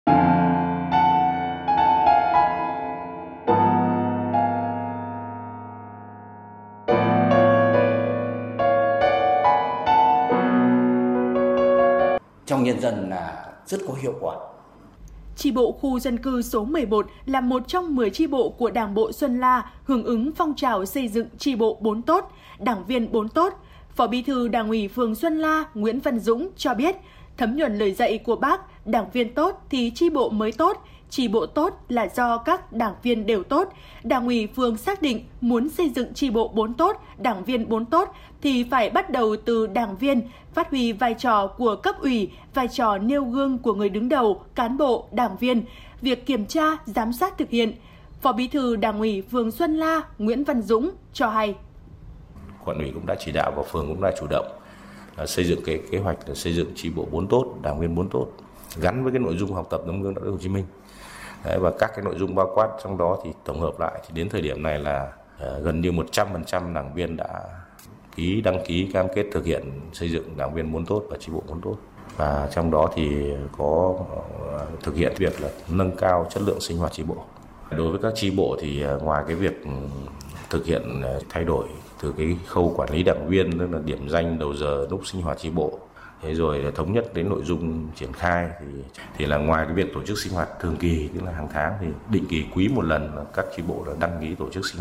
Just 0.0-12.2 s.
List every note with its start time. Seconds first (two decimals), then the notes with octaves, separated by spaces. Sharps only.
0.07 F2 D3 F3 F5 G#5
0.92 F#5 A5
1.68 G#5
1.77 F#5 A5
2.06 F5 G#5
2.34 G#5 B5
3.47 G#2 F3 B3 F#5 A5
4.33 F5 G#5
6.88 A2 F3 B3 D5 F#5
7.31 C#5 F5
7.73 B4 D5
8.59 C#5 F5
9.01 D5 F#5
9.44 G#5 B5
9.86 F#5 A5
10.29 B2 F#3 B3
11.15 B4
11.35 C#5
11.57 C#5
11.78 C#5 F5
11.99 D5 F#5